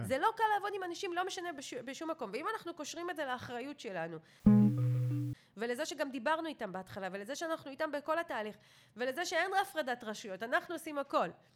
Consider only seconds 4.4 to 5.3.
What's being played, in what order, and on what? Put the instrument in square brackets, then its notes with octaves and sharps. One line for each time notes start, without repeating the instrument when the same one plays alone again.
[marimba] B2 [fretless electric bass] G#3
[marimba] D4
B2
B2
D4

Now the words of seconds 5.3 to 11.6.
ולזה שגם דיברנו איתם בהתחלה, ולזה שאנחנו איתם בכל התהליך, ולזה שאין הפרדת רשויות, אנחנו עושים הכל.